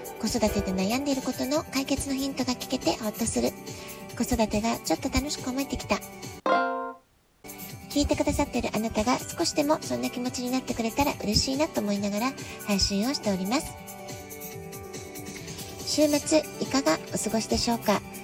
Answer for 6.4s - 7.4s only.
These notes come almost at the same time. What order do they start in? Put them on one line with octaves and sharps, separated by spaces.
C5 A#4 F5 C4